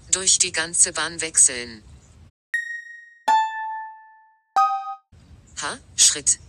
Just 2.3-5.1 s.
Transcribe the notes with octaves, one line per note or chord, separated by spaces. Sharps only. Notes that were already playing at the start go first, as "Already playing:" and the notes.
A#6
A5
G5 D#6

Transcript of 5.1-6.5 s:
H. Schritt.